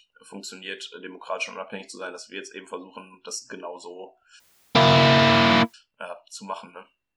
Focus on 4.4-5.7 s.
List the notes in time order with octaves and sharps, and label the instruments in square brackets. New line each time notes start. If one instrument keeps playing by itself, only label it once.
[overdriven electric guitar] A#3 E4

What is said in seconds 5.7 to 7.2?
äh, zu machen. Ne?